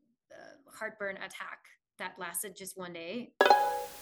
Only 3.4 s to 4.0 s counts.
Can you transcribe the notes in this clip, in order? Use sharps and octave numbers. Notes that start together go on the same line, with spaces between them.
B4 C#5 G#5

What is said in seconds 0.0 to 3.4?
a heartburn attack that lasted just one day.